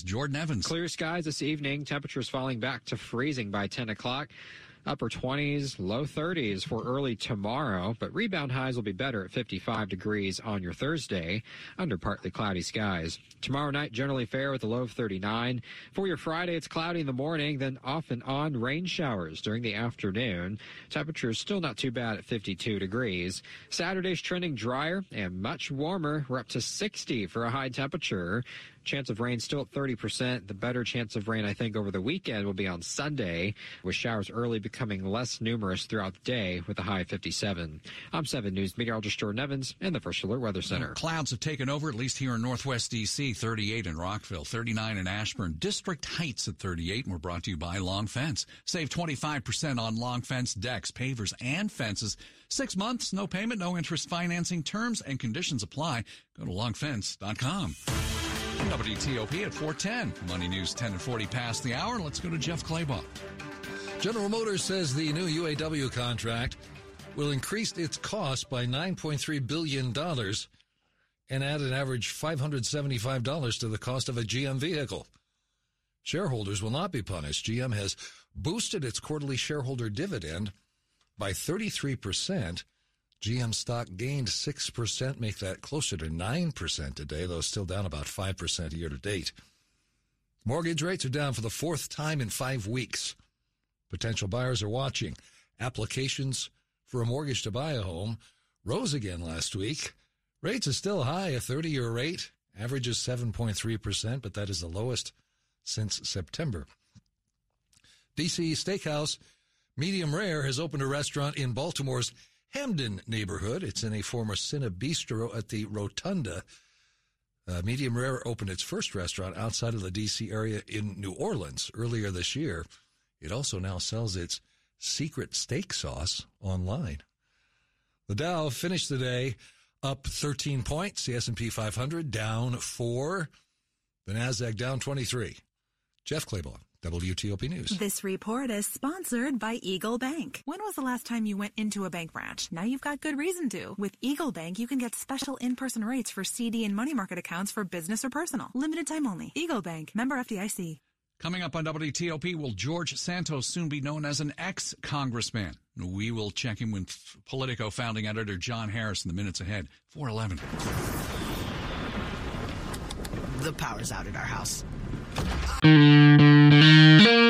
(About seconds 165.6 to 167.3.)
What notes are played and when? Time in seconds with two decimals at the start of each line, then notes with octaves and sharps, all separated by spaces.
165.64 D#3
165.76 D3
166.19 D3
166.51 D3
166.61 D#3
166.99 G#3
167.05 A#3